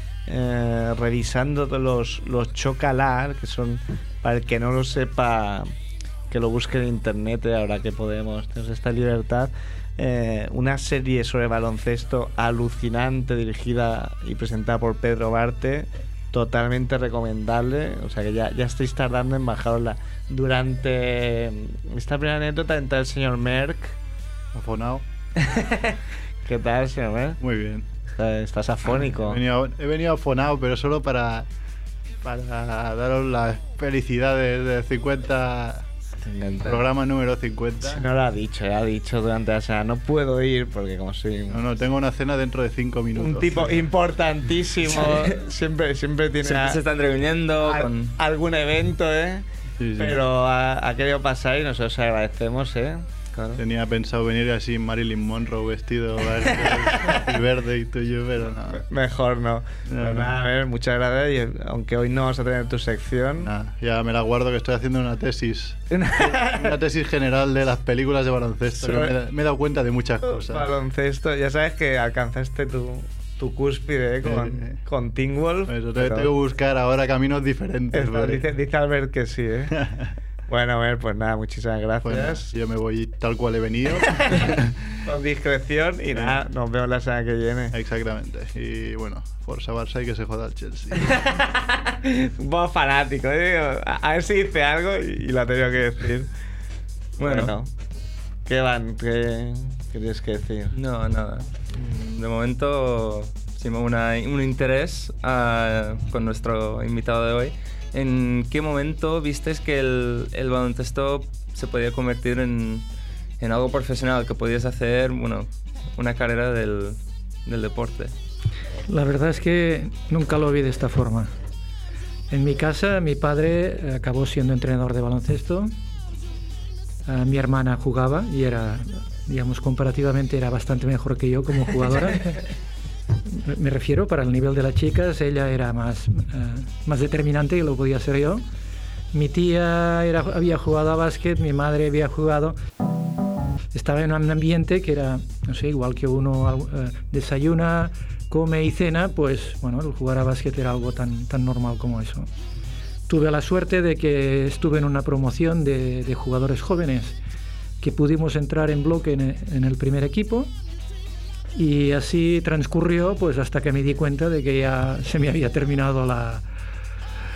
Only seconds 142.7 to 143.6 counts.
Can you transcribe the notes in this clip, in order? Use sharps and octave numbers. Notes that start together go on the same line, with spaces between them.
C3 E3 G3 B3
G3 B3
A#1 D#2 C#3